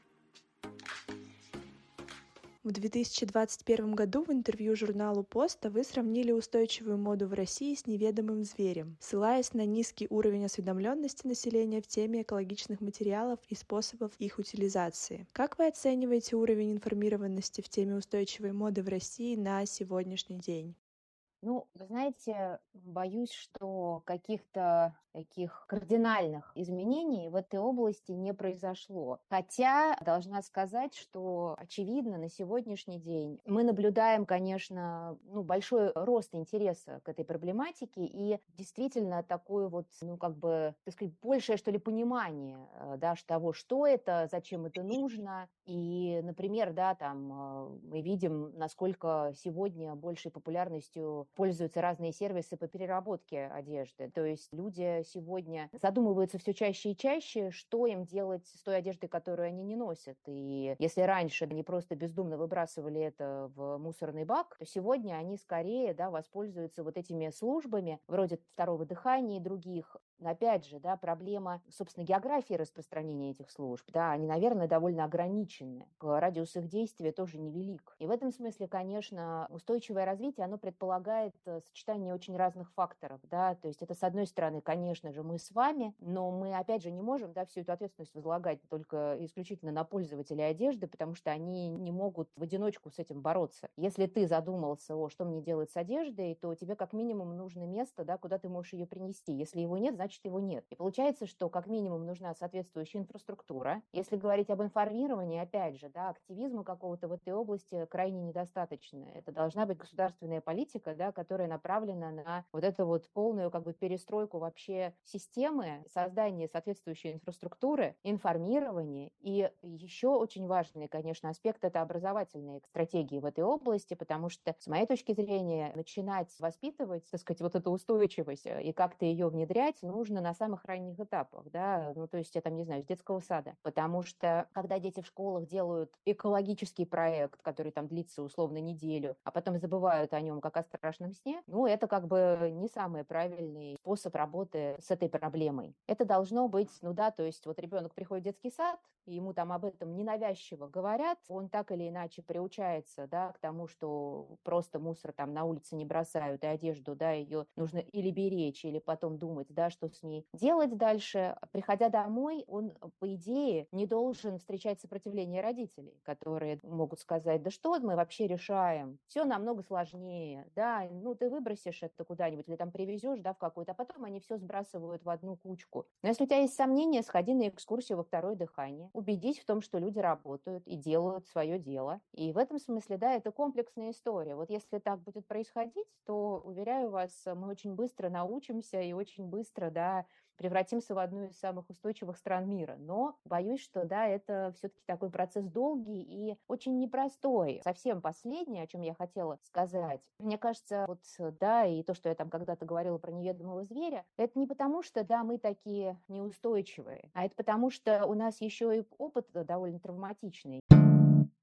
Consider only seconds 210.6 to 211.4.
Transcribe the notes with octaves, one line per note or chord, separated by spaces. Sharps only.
D3 F3 G#3 A3